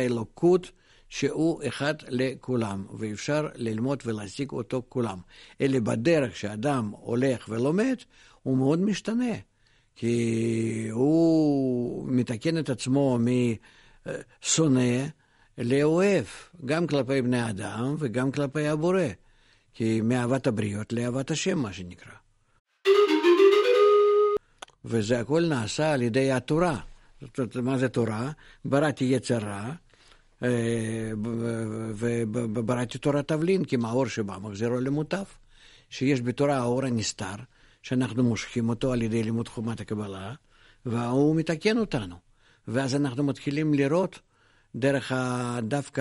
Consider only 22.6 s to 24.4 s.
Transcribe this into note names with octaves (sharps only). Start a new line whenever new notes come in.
G4
G#4
D#4
F4
G4
G#4
B4
G#4